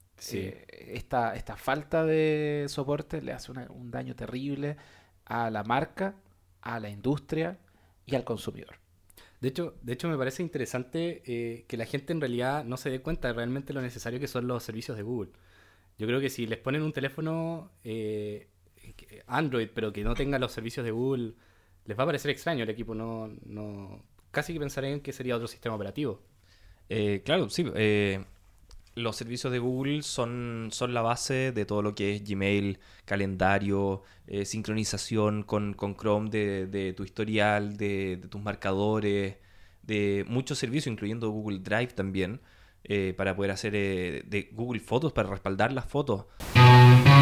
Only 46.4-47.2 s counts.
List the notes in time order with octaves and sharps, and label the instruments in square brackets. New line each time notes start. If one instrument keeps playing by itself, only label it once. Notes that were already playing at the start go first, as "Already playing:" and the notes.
[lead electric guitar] B2
C#3